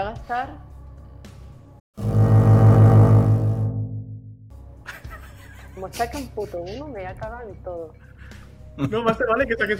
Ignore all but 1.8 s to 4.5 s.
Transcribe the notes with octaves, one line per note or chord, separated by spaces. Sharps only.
G#1 A2